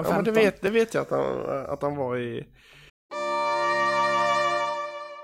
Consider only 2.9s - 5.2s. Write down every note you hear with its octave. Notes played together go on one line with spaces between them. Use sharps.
C#2 F4 D5 A#5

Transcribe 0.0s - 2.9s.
Ja men det vet, det vet jag att han, att han var i,